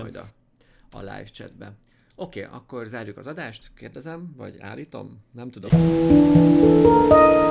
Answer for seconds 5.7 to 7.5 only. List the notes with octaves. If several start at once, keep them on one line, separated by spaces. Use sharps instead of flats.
E3
D4
E3
A4
A#4
D#5